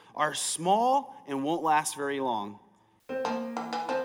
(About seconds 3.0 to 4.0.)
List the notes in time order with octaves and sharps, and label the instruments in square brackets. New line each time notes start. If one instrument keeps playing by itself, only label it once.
[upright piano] C4
[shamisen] F3 [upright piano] A#3
[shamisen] E3
E3
[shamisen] F3 [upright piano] C4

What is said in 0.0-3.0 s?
are small and won't last very long.